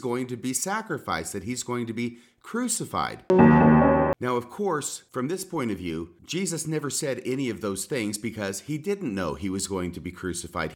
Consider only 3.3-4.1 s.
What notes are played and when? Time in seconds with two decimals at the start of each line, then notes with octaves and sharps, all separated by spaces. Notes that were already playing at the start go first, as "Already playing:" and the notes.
Already playing: F#3
3.39 D#2
3.60 D#2
3.82 C#4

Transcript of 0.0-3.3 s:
going to be sacrificed, that he's going to be crucified.